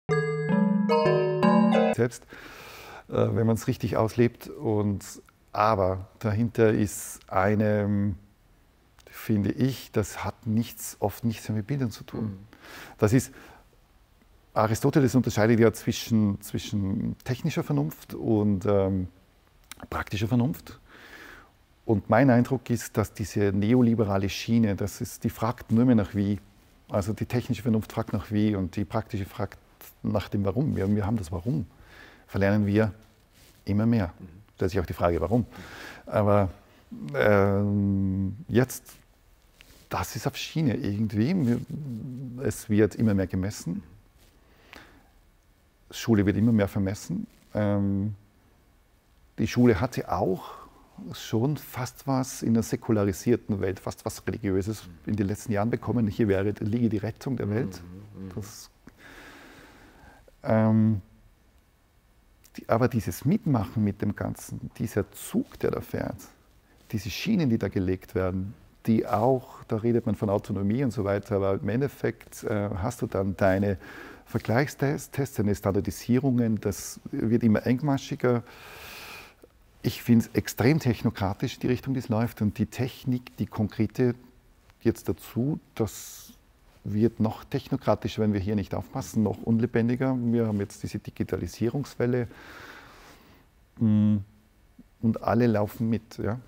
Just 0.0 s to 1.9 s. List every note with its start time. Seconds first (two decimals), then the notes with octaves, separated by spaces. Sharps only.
0.09 D#3 A4 G#6
0.49 F#3 G#3
0.89 A#4 D#5 A#5 C6
1.05 D#3 F#4 D5
1.43 F#3 A3 D5 G#5 B5 G#6
1.72 A#4 C5 C#5 D#5 F#5 G5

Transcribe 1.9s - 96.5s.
selbst, äh, wenn man es richtig auslebt. Und, aber dahinter ist eine, finde ich, das hat nichts, oft nichts mit Bildern zu tun. Mhm. Das ist, Aristoteles unterscheidet ja zwischen, zwischen technischer Vernunft und ähm, praktischer Vernunft. Und mein Eindruck ist, dass diese neoliberale Schiene, das ist, die fragt nur mehr nach wie. Also die technische Vernunft fragt nach wie und die praktische fragt nach dem Warum. Wir, wir haben das Warum. Verlernen wir immer mehr. Da ist sich auch die Frage, warum. Aber ähm, jetzt, das ist auf Schiene irgendwie. Es wird immer mehr gemessen. Schule wird immer mehr vermessen. Ähm, die Schule hatte auch schon fast was in der säkularisierten Welt, fast was Religiöses in den letzten Jahren bekommen. Hier wäre, liege die Rettung der Welt. Mhm, mhm. Das, ähm, die, aber dieses Mitmachen mit dem Ganzen, dieser Zug, der da fährt, diese Schienen, die da gelegt werden, die auch, da redet man von Autonomie und so weiter, aber im Endeffekt äh, hast du dann deine Vergleichstests, deine Standardisierungen, das wird immer engmaschiger ich finde es extrem technokratisch, die Richtung, die es läuft. Und die Technik, die konkrete jetzt dazu, das wird noch technokratischer, wenn wir hier nicht aufpassen, noch unlebendiger. Wir haben jetzt diese Digitalisierungswelle mm, und alle laufen mit. Ja.